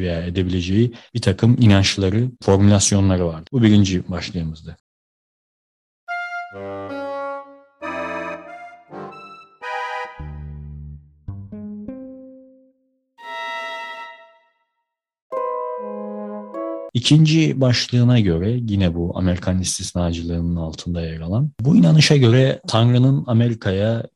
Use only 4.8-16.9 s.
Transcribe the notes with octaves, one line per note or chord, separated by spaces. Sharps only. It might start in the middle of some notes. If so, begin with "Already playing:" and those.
F5
G2
C#4
F2 D#4 E4 D5 D#6
F5
G2 D3 D#3 F3
E6
B4 D#5 G5 G#5 A#5 B5
D2
G2
G#3
C4
E5 A#5
B4 C5 D#5
G#3
E4 C#5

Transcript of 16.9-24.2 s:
İkinci başlığına göre yine bu Amerikan istisnacılığının altında yer alan bu inanışa göre Tanrı'nın Amerika'ya